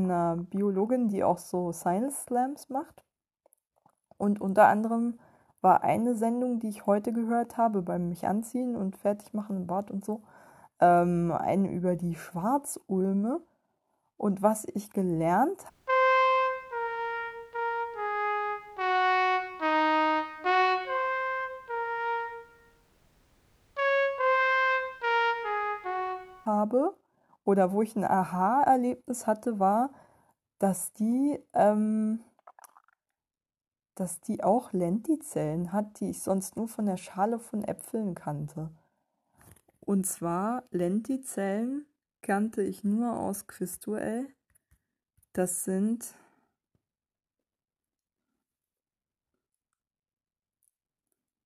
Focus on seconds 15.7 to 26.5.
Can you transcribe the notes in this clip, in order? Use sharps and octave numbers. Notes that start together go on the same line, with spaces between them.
C5
A#4
A#4
G#4
F#4
D#4
F#4
C5
A#4
C#5
C5
A#4
G#4
F#4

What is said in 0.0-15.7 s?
einer Biologin, die auch so Science Slams macht. Und unter anderem war eine Sendung, die ich heute gehört habe beim mich anziehen und fertig machen im Bad und so, ähm, eine über die Schwarzulme. Und was ich gelernt